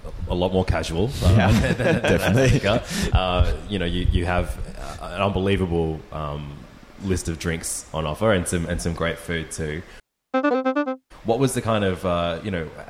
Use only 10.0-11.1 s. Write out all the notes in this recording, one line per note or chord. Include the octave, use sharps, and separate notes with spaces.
C4
D4
B3
C4
C4
D4
C4